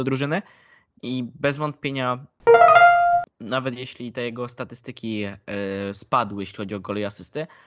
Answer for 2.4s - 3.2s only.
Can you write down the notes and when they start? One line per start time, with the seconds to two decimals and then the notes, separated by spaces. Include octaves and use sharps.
2.47 A#4
2.54 F5
2.61 E5
2.68 D#6
2.75 F5